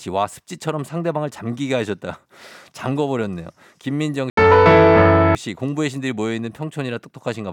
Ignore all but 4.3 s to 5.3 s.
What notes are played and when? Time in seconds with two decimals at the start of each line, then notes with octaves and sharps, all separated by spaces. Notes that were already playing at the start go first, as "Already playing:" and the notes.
4.37 F#2 A4
4.51 B4
4.66 E3 E4 A4
4.96 F#2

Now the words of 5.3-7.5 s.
씨, 공부의 신들이 모여있는 평촌이라 똑똑하신가